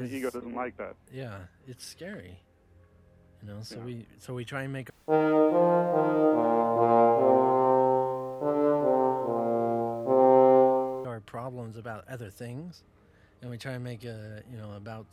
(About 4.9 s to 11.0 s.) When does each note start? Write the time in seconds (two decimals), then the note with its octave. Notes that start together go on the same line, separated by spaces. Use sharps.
5.09 D#3
5.51 F3
5.93 D#3
6.33 A#2
6.76 A#2
7.17 C3
8.41 D3
8.82 C3
9.24 A#2
10.07 C3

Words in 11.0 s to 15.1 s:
our problems about other things, and we try and make a you know about